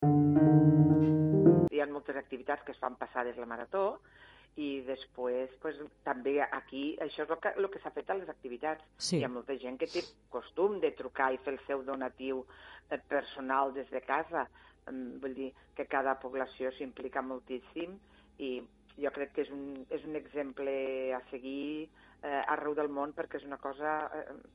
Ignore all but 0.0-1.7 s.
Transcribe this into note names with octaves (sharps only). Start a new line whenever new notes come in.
D3
D#3
D3
D3
D#3
G3
F3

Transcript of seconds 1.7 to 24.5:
Hi ha moltes activitats que es fan passades la marató i després pues, també aquí, això és el que, el que s'ha fet a les activitats. Sí. Hi ha molta gent que té costum de trucar i fer el seu donatiu eh, personal des de casa. Vull dir que cada població s'implica moltíssim i jo crec que és un, és un exemple a seguir eh, arreu del món perquè és una cosa eh,